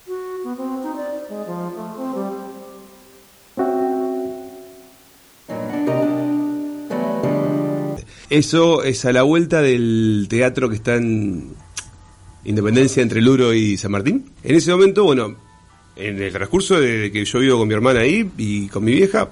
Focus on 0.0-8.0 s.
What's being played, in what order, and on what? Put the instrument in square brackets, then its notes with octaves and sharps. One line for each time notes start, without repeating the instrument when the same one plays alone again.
[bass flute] F#4
B3
C4
D#4
D5
G#3
F3
A3
C4
G3
[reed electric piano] C4 C#4 F#4 E5 G5
[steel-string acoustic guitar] G2 A#2 F#3 D#4
D4 F#5
D2 C3 G4 A#4 D#5 A#5
D4
E3 F#3 G3 A3 B3 C#4
D3 F3 G3 G#3 D4 G4